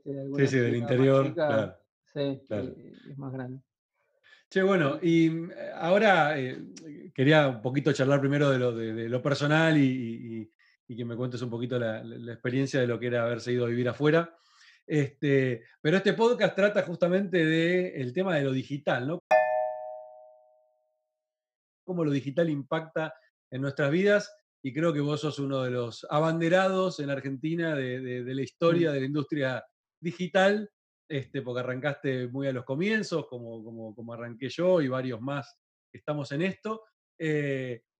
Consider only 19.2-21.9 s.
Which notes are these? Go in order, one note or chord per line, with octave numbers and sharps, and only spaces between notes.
D#5 F#5 A5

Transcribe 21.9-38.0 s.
Cómo lo digital impacta en nuestras vidas y creo que vos sos uno de los abanderados en Argentina de, la historia de la industria digital, este, porque arrancaste muy a los comienzos, como, como, como arranqué yo y varios más que estamos en esto. Eh,